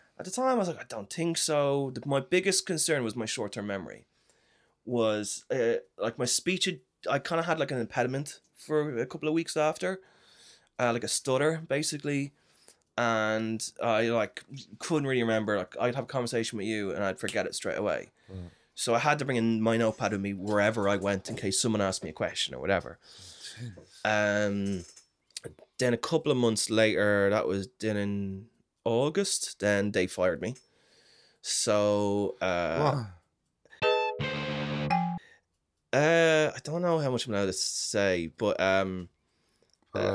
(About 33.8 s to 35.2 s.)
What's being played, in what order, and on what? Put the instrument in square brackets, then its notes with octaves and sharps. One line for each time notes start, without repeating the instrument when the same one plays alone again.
[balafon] G#4 B4 D#5 [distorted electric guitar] A5
[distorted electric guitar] D2 C5
[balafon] F3 G5 G#5